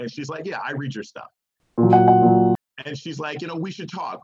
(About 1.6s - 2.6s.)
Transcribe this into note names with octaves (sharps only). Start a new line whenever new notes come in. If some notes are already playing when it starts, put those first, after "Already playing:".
A#2
F#3
F#5
F#5
A#2 F#3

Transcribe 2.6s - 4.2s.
And she's like, You know, we should talk.